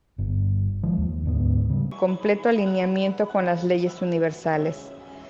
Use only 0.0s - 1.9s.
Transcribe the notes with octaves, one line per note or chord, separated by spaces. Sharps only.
G1 G2
D#3 F3 G#3
D#2
D2 G#2 B3
C#3 G3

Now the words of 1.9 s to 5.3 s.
completo alineamiento con las leyes universales.